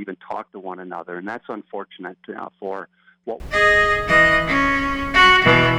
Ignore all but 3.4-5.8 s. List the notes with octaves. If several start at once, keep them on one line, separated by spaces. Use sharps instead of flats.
G#4 D#5
E3 D#5
C#4
F#4
B2 E3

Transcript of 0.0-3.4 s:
even talk to one another, and that's unfortunate uh, for what